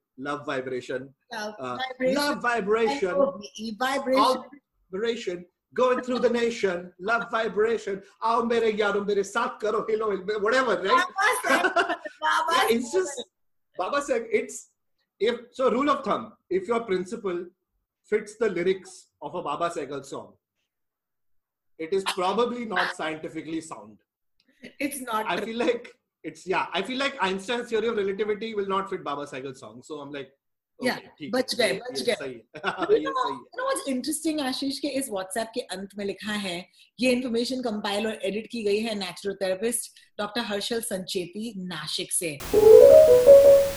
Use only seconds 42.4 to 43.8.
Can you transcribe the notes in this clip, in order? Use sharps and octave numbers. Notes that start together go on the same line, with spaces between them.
G#4
A4
B4
C#5
D#5
B4
C#5
C#5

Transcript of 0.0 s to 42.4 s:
Love vibration. Love uh, vibration. Love vibration. Vibration. Vibration. Going through the nation. Love vibration. Aao mere mere saath karo whatever right. Baba yeah, it's just Baba said it's if so rule of thumb if your principal fits the lyrics of a Baba Segal song, it is probably not scientifically sound. it's not I true. feel like it's yeah. I feel like Einstein's theory of relativity will not fit Baba Segal's song. So I'm like, Yeah, बच गए, बच आशीष के इस WhatsApp के अंत में लिखा है ये इन्फॉर्मेशन कंपाइल और एडिट की गई है नेचुरोथेरेपिस्ट डॉक्टर हर्षल संचेती नाशिक से.